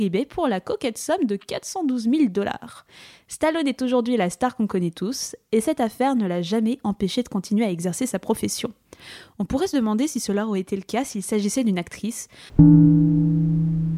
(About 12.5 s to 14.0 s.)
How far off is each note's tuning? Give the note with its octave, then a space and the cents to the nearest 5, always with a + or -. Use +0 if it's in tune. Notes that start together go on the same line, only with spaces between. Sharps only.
E3 -30 D4 +0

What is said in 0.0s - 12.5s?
eBay pour la coquette somme de 412 000 dollars. Stallone est aujourd'hui la star qu'on connaît tous, et cette affaire ne l'a jamais empêché de continuer à exercer sa profession. On pourrait se demander si cela aurait été le cas s'il s'agissait d'une actrice,